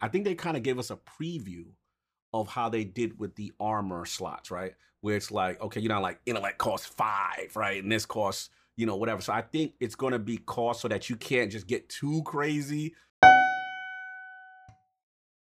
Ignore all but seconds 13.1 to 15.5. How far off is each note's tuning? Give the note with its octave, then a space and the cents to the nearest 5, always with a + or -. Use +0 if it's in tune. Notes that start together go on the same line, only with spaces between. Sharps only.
F#5 +25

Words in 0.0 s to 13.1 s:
I think they kind of gave us a preview of how they did with the armor slots, right? Where it's like, okay, you know, like intellect costs five, right, and this costs, you know, whatever. So I think it's gonna be cost so that you can't just get too crazy